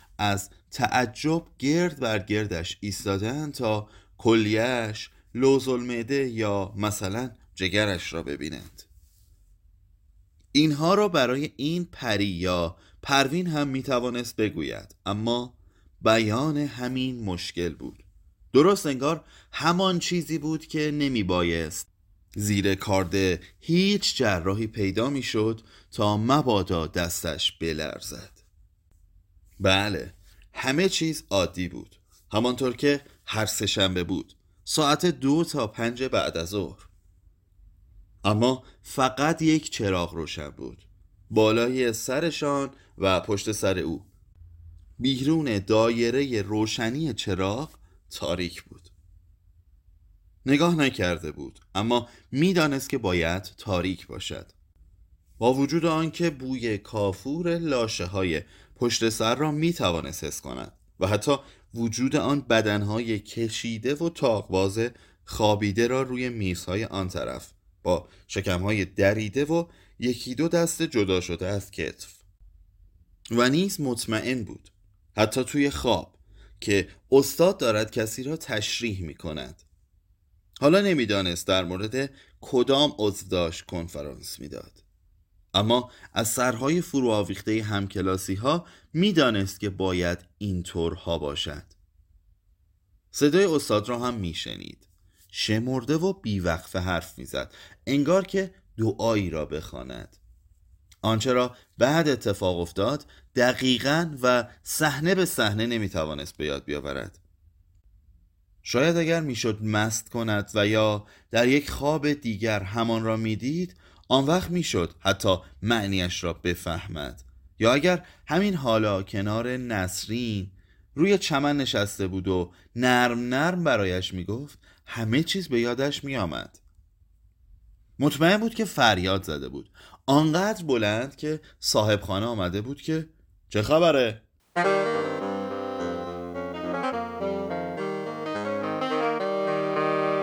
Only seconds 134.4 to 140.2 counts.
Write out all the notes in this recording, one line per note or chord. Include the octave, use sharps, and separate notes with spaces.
F3
D#3 G3
A#3
G2
C4
G2
G2
F2
F2
F2 C#4
D#4
F2
C#4
C4
F2 A#3
F2 G3
D#3 F3
D#3 G3
G#2 A#3
D#4
G#2
C#4
D#3 C4
C4
D#3
A#3
D#3 G3
D#3
D#3